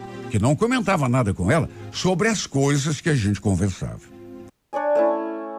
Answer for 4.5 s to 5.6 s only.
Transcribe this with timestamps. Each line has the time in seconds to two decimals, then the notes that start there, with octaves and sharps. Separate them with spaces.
4.73 D4 C#5 D5 G#5
4.95 A3 C#4 E4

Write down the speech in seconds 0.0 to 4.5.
que não comentava nada com ela sobre as coisas que a gente conversava.